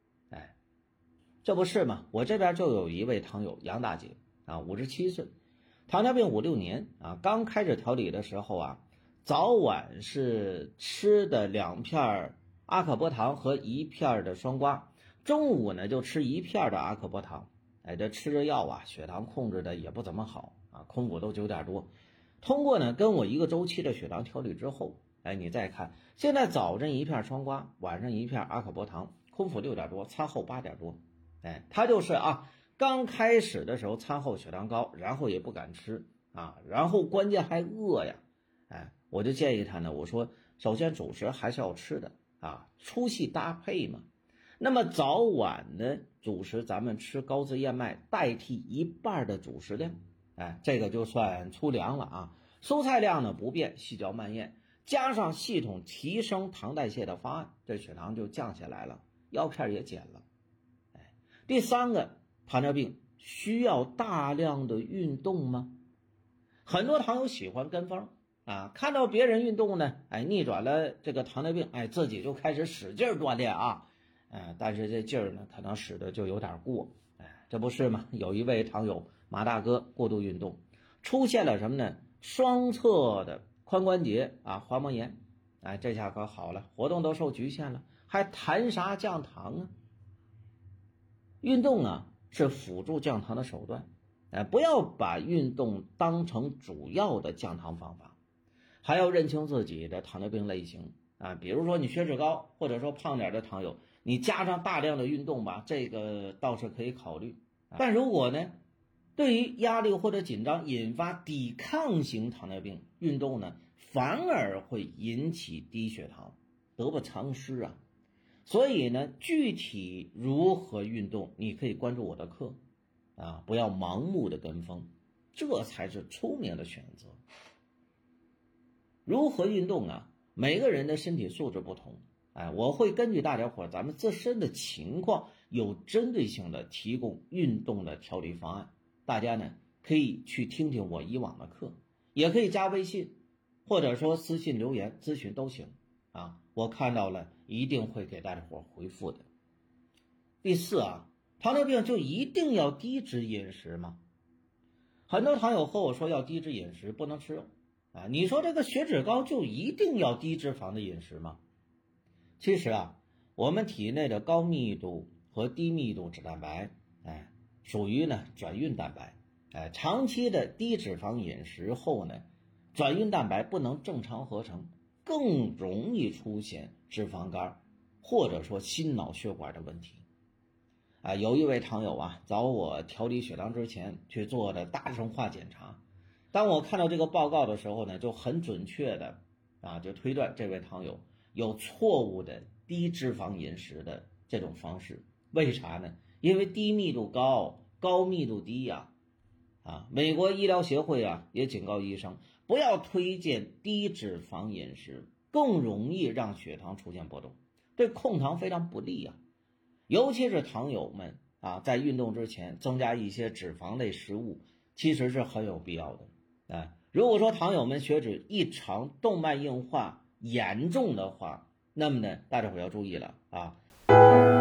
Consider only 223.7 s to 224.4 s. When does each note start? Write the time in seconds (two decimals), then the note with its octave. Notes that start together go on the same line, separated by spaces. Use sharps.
223.89 A2 G#4 B4
224.11 B3